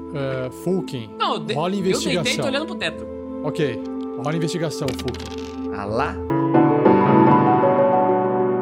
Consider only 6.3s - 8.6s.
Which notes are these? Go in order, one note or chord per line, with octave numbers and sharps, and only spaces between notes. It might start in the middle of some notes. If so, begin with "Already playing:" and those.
Already playing: C#3 E3 E4 A4
B5
B2 D3 E4
A4
G2 B2 E4
A2 C#3 B5
E4
B2 D3 B5
F#5
C#5
C#5
F#5
F#4
F#4
F#4